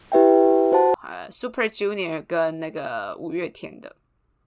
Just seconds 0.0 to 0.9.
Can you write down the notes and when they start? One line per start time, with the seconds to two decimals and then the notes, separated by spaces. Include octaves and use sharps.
0.12 E4 G4 B4 E5 G5
0.72 F#4 C5 F#5 A5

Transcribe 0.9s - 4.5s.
呃，Super Junior 跟那个五月天的。